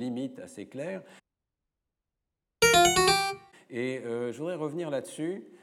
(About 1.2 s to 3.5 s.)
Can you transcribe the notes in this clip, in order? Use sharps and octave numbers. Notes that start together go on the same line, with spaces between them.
A#4
F4
F#5
F#4
G4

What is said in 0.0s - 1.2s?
limite assez claire,